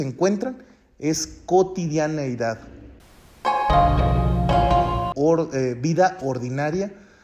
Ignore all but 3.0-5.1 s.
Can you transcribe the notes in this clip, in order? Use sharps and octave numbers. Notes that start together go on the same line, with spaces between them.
C5 C#5 G#5
F#1 B1 D3 D#5 F5
B1 C#3 F3
A1 C#4 F4 F5
A#1 F4